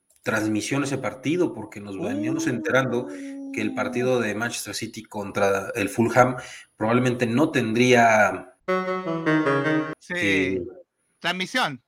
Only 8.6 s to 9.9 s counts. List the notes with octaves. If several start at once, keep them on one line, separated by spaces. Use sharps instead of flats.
F#3
F#3
E3
D#3
C#3
D#3